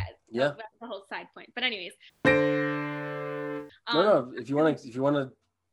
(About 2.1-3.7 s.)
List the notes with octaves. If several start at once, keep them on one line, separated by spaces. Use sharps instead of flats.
D3 C5 A#6 D7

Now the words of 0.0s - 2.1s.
yeah, that's the whole side point. But anyways,